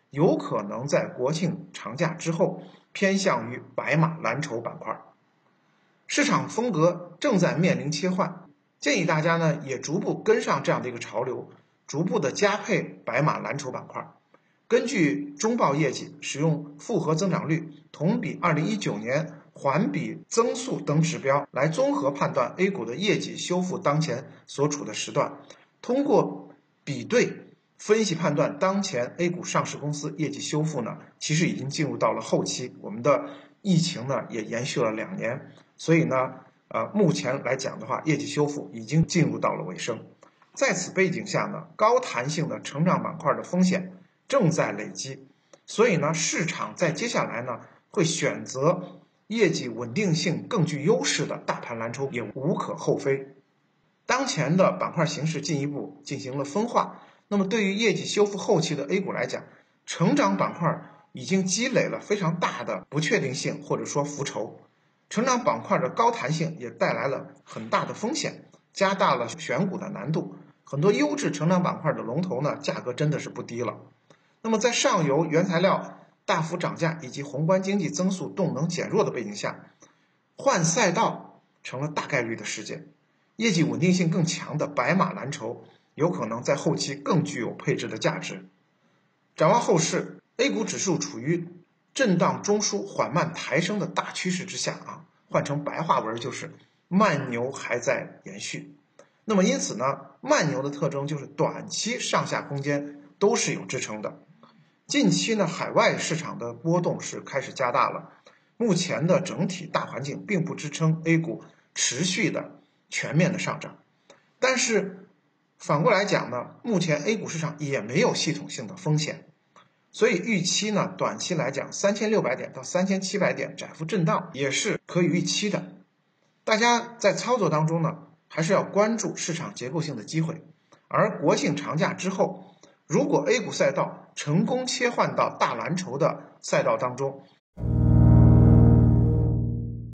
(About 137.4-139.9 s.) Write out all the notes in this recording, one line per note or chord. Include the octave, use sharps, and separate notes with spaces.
A#1 D#2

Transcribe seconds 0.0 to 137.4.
有可能在国庆长假之后偏向于白马蓝筹板块。市场风格正在面临切换，建议大家呢也逐步跟上这样的一个潮流，逐步的加配白马蓝筹板块。根据中报业绩，使用复合增长率、同比二零一九年环比增速等指标来综合判断 A 股的业绩修复当前所处的时段，通过 比对分析判断当前 A 股上市公司业绩修复呢，其实已经进入到了后期。我们的疫情呢也延续了两年，所以呢，呃，目前来讲的话，业绩修复已经进入到了尾声。在此背景下呢，高弹性的成长板块的风险正在累积，所以呢，市场在接下来呢会选择。业绩稳定性更具优势的大盘蓝筹也无可厚非。当前的板块形势进一步进行了分化，那么对于业绩修复后期的 A 股来讲，成长板块已经积累了非常大的不确定性或者说浮筹，成长板块的高弹性也带来了很大的风险，加大了选股的难度。很多优质成长板块的龙头呢，价格真的是不低了。那么在上游原材料。大幅涨价以及宏观经济增速动能减弱的背景下，换赛道成了大概率的事件。业绩稳定性更强的白马蓝筹有可能在后期更具有配置的价值。展望后市，A 股指数处于 震荡中枢缓慢抬升的大趋势之下啊，换成白话文就是慢牛还在延续。那么因此呢，慢牛的特征就是短期上下空间都是有支撑的。近期呢，海外市场的波动是开始加大了。目前的整体大环境并不支撑 A 股 持续的全面的上涨。但是 反过来讲呢，目前 A 股市场也没有系统性的风险，所以预期呢，短期来讲，三千六百点到三千七百点窄幅震荡也是可以预期的。大家在操作当中呢，还是要关注市场结构性的机会。而国庆长假之后。如果 A 股赛道成功切换到大蓝筹的赛道当中，